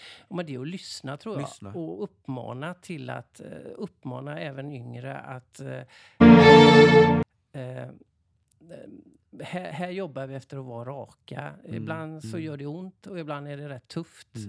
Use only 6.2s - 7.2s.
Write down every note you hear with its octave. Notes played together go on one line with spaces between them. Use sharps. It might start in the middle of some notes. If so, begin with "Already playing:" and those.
Already playing: F2 D3 F3 A#3
A4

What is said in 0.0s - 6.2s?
Men det är att lyssna, tror jag. Lyssna. Och uppmana till att eh, uppmana även yngre att eh,